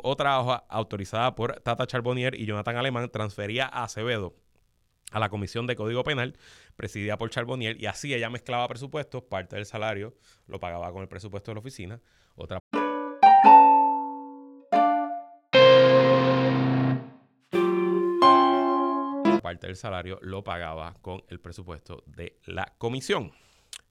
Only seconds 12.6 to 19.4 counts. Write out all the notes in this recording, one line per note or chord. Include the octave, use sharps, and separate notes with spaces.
D4 B4 C#5
G5 A#5
C#4 B4 A5 A#5
D4 F4 D5 F5
C3 A#3 C5
F#3 F4 G4
C#4 E5 G5 C6
G#3 A#3 E4 F4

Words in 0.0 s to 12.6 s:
otra hoja autorizada por Tata Charbonnier y Jonathan Alemán transfería a Acevedo a la Comisión de Código Penal, presidida por Charbonnier, y así ella mezclaba presupuestos, parte del salario lo pagaba con el presupuesto de la oficina, otra